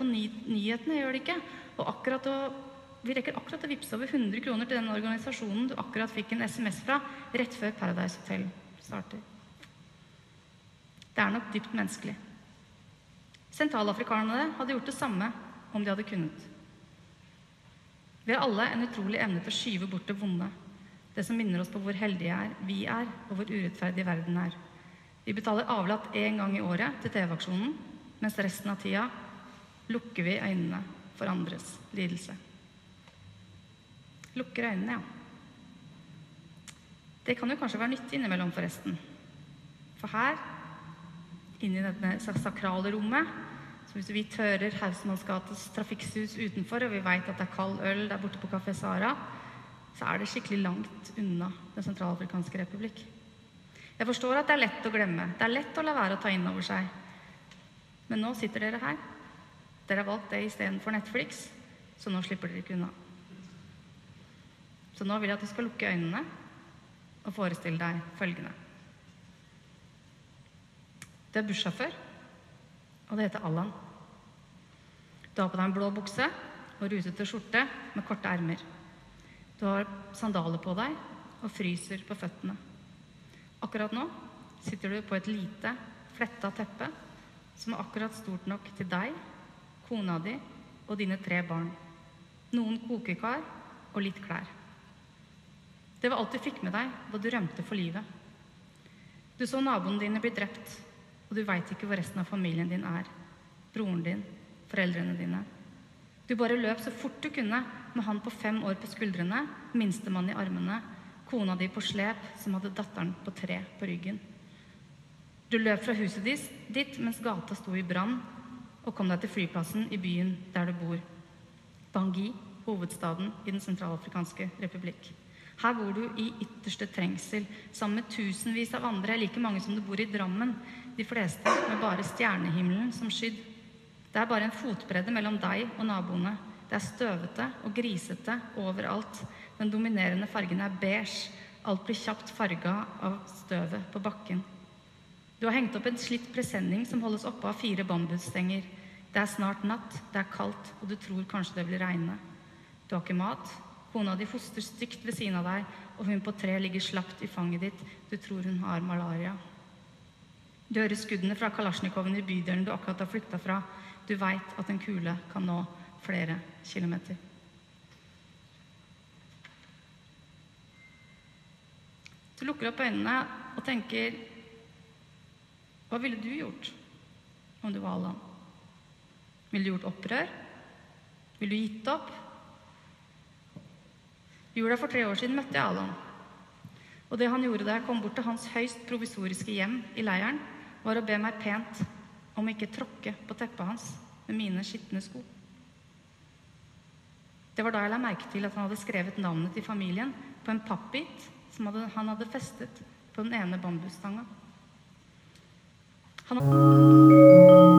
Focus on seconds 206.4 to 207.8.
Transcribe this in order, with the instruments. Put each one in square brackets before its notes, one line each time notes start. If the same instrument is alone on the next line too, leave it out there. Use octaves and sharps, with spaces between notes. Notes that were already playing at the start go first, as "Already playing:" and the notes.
Already playing: [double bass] C#3
[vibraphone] D#4
D#4
D#4
C#5
[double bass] F3 [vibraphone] C#5
[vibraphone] D#4